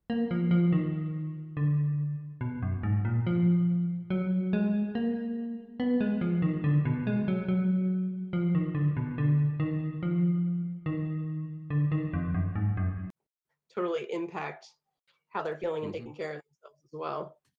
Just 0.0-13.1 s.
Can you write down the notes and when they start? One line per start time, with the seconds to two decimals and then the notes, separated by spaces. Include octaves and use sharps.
0.10 A#3
0.31 F3
0.51 F3
0.73 D#3
1.57 D3
2.41 B2
2.63 F#2
2.83 G#2
3.05 A#2
3.27 F3
4.10 F#3
4.53 G#3
4.95 A#3
5.80 B3
6.01 G#3
6.21 F3
6.42 D#3
6.64 D3
6.85 B2
7.07 G#3
7.28 F#3
7.48 F#3
8.33 F3
8.55 D#3
8.75 D3
8.97 B2
9.18 D3
9.60 D#3
10.03 F3
10.86 D#3
11.70 D3
11.92 D#3
12.13 F2
12.34 F#2
12.55 G#2
12.77 F#2